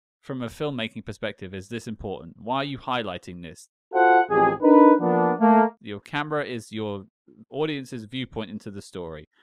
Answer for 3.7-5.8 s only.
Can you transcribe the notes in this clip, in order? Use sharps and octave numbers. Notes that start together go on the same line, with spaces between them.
F4 F#4 A4 C5 F5 F#5
A1 F2 G4 G#4
D4 D#4 A#4 B4
F3 A#3 B3 D4
A3 A#3